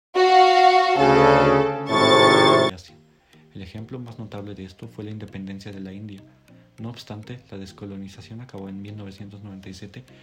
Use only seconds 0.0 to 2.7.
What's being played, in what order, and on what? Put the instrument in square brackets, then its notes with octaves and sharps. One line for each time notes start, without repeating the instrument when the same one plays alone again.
[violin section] F#4 F5
[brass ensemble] D2 C#3 [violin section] A4
[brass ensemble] G#1 A2 C3 [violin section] C#6 A6